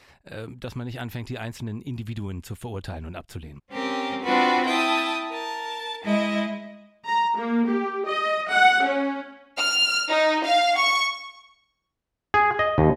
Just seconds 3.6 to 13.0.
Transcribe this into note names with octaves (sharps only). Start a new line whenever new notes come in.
C4 C#4 G4 A#4
C4 D4 F4 F#4 B4
E4 G5 A5 D#6
A#4 A5
G#3 E4 D#5
A#5
A#3
G4
D#5
F#5
C#4
F6
D#4
F5
C#6
G#4
D#5
D#2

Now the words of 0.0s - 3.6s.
äh, dass man nicht anfängt, die einzelnen Individuen zu verurteilen und abzulehnen.